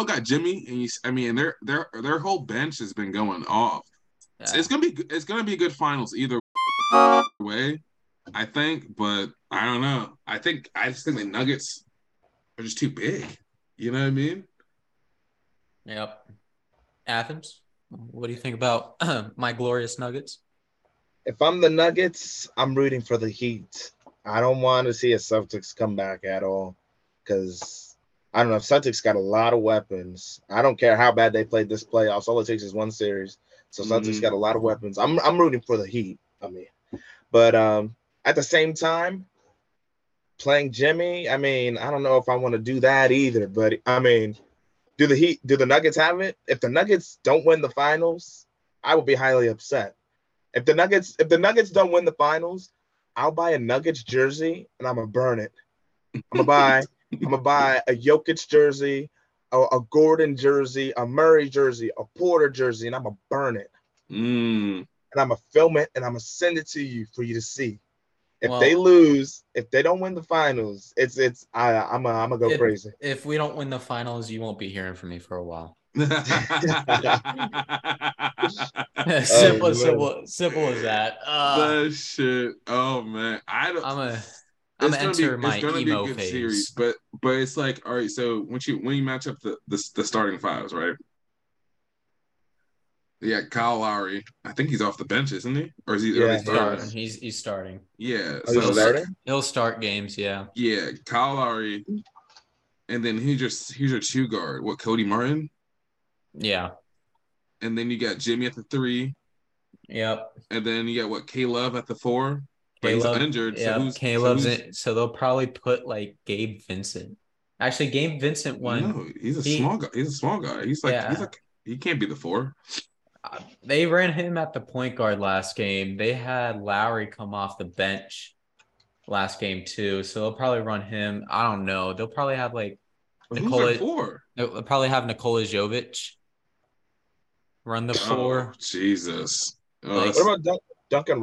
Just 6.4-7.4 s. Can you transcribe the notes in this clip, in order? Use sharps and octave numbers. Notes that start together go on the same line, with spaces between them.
C6
C#6
D6
A#3 C#4 F#4 D#6
D6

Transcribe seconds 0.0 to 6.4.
got Jimmy, and you. I mean, their their their whole bench has been going off. I It's gonna be it's gonna be good finals either